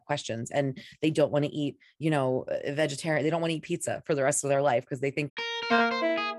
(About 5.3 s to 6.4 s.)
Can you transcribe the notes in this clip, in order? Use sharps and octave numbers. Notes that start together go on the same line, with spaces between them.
A#4
A#4
A#3 C5
A#4
C5
E4
G#4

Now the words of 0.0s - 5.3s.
questions and they don't want to eat, you know, vegetarian. They don't want to eat pizza for the rest of their life because they think